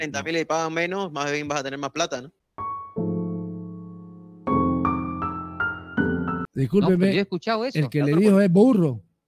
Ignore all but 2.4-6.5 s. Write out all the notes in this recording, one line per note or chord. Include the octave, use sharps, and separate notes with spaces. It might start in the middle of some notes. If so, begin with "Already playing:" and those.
C#6
G#2 F3 A3
F2 C3 D#3 G#3 C4 C#6
D6
E6
F6
F2 D3 G3 B3 F#6
E6